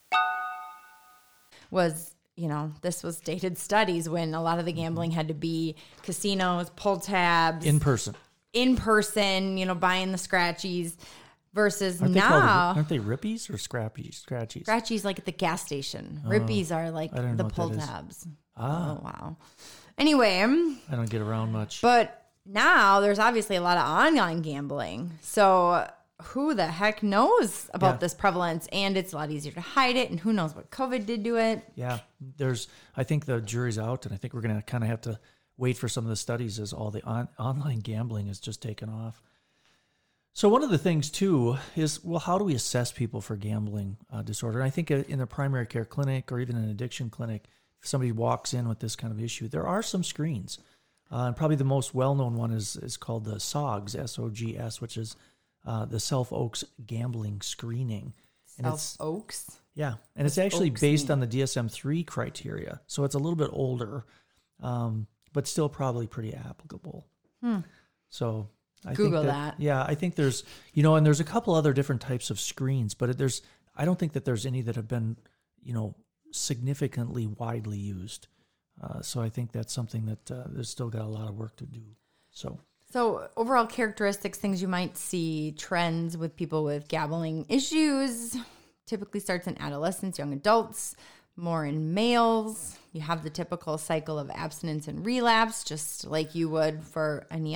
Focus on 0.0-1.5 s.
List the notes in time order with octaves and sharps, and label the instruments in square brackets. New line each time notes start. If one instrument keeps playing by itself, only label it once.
[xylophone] F#5 A5 D#6 F#6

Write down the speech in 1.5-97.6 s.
was, you know, this was dated studies when a lot of the mm-hmm. gambling had to be casinos, pull tabs, In person, in person, you know, buying the scratchies versus aren't they called? now. Aren't they rippies or scrappies? Scratchies. Scratchies like at the gas station. Oh, rippies are like Oh, I don't know the pull tabs. Ah. Oh wow. Anyway, I don't get around much. but now there's obviously a lot of online gambling. So who the heck knows about Yeah. this prevalence? And it's a lot easier to hide it. And who knows what COVID did to it? Yeah, there's. I think the jury's out, and I think we're going to kind of have to wait for some of the studies as all the on, online gambling is just taken off. So one of the things too is, well, how do we assess people for gambling uh, disorder? And I think uh, in a primary care clinic or even an addiction clinic, if somebody walks in with this kind of issue, there are some screens. Uh, and probably the most well-known one is is called the SOGS, S-O-G-S, which is uh, the Self Oaks Gambling Screening. And it's South Oaks. yeah, and it's actually Oaks based on the DSM three criteria, so it's a little bit older, um, but still probably pretty applicable. So I Google think that. Yeah, I think there's you know, and there's a couple other different types of screens, but there's I don't think that there's any that have been you know significantly widely used. Uh, so I think that's something that uh, there's still got a lot of work to do. So So, overall characteristics, things you might see, trends with people with gambling issues, typically starts in adolescents, young adults, more in males. You have the typical cycle of abstinence and relapse, just like you would for any